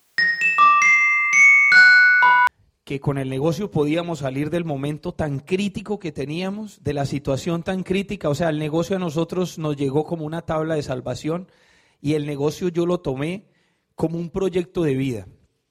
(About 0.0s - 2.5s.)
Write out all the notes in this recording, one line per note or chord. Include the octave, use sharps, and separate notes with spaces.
A#6
E7
D6
C7
C#7
F#6
B5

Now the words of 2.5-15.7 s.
que con el negocio podíamos salir del momento tan crítico que teníamos, de la situación tan crítica. O sea, el negocio a nosotros nos llegó como una tabla de salvación y el negocio yo lo tomé como un proyecto de vida.